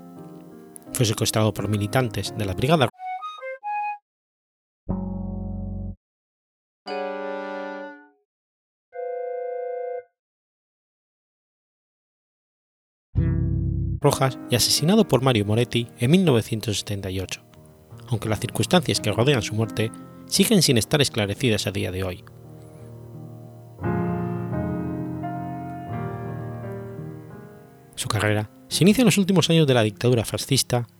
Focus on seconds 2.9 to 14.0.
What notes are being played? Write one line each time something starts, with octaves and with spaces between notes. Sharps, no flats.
F#5
D#6
C5
G#5
F#1 F#3 G#3
G3 D4 G#4 C#5 F#5
B4 C5 F5
B1 F#2 C3 E3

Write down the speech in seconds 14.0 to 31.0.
Rojas y asesinado por Mario Moretti en 1978, aunque las circunstancias que rodean su muerte siguen sin estar esclarecidas a día de hoy. Su carrera se inicia en los últimos años de la dictadura fascista